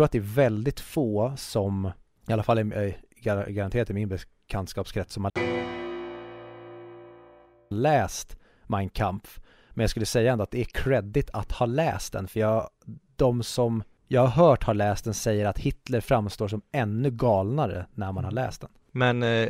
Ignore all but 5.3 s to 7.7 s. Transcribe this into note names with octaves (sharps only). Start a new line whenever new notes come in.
A#1 F3 B3 B6 C#7 D7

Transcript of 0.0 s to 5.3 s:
att det är väldigt få som, i alla fall i, garanterat i min bekantskapskrets, som har